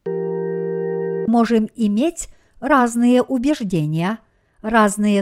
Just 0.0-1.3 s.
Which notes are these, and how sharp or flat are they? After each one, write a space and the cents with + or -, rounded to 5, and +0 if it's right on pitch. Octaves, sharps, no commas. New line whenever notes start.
F3 -25 G4 +0 A#4 +0